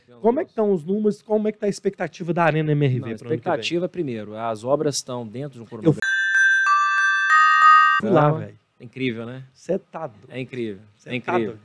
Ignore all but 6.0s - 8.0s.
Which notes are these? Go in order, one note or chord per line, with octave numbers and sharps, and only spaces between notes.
G6 A6
G6
D6
G6
D#6 A#6
D#6